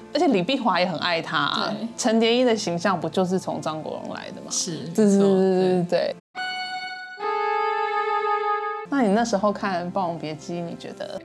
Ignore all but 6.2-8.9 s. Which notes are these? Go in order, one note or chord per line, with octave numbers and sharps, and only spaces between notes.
F#5 F#6
G#4 A4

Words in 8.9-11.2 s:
那你那时候看《霸王别姬》，你觉得？